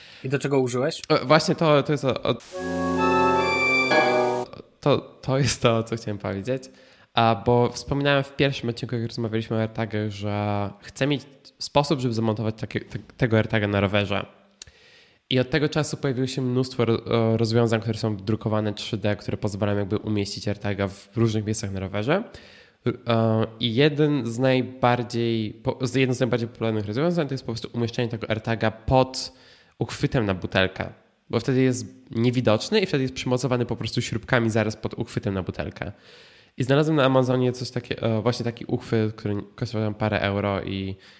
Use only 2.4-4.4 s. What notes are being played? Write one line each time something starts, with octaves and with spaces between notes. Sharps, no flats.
F2 F#4 C#5
C3 A5 E6
D6 D7
G2 B2 D#3 F#4 G#5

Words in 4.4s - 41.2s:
to, to jest to, co chciałem powiedzieć. A bo wspominałem w pierwszym odcinku, jak rozmawialiśmy o AirTagach, że chcę mieć sposób, żeby zamontować te, tego AirTaga na rowerze. I od tego czasu pojawiło się mnóstwo rozwiązań, które są drukowane 3D, które pozwalają jakby umieścić AirTaga w różnych miejscach na rowerze. I jeden z najbardziej, jedno z najbardziej popularnych rozwiązań to jest po prostu umieszczenie tego AirTaga pod uchwytem na butelkę. Bo wtedy jest niewidoczny i wtedy jest przymocowany po prostu śrubkami zaraz pod uchwytem na butelkę. I znalazłem na Amazonie coś takiego, właśnie taki uchwyt, który kosztował parę euro i